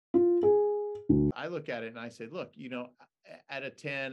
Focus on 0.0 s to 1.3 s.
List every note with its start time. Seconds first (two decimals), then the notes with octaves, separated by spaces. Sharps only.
0.14 F4
0.43 G#4
1.09 D2